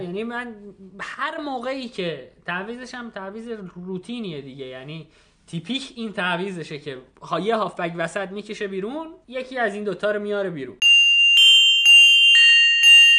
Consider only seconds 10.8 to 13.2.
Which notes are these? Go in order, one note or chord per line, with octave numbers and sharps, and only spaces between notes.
F7
G7
F7
A#6
F7